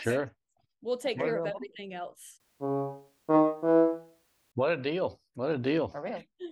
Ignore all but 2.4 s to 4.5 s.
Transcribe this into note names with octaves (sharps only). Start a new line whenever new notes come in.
C#3
D#3
E3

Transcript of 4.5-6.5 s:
What a deal. What a deal. For real.